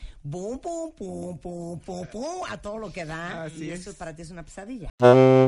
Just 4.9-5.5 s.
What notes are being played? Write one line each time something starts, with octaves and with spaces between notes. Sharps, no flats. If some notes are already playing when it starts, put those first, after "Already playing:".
B2
C3